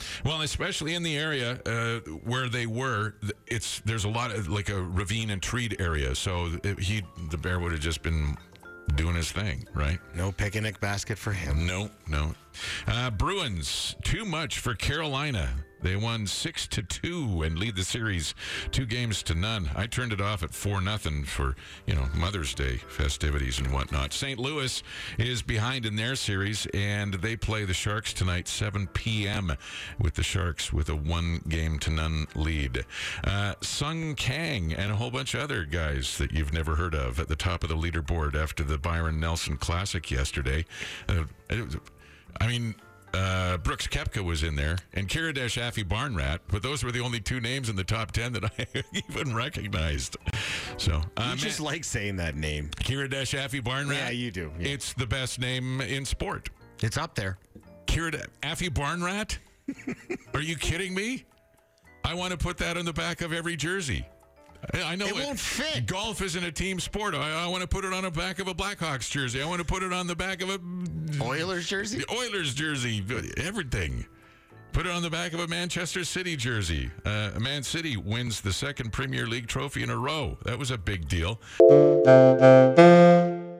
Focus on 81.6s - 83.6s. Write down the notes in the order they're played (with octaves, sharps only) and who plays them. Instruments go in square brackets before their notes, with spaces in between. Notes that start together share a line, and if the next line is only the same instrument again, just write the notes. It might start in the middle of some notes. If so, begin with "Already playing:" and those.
Already playing: [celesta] F4 A4 C5 E5
[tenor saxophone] D3
C3
C3
F3